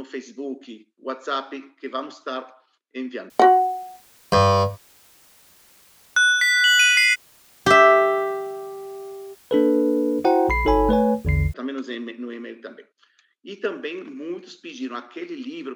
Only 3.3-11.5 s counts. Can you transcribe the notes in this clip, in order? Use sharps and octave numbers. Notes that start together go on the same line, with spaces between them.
F#4 F#5
G2
F#6
B6
F#7
D#7
C7
G4 E5
A#3 D4 A4 B4
E4 F#4 C5 F#5 G5 A#5
A#1 B5 C7
G1 D#4 A4 C#5 G#5 B5
A3 B4 C#5 G#5
A#1 E2 D3 C7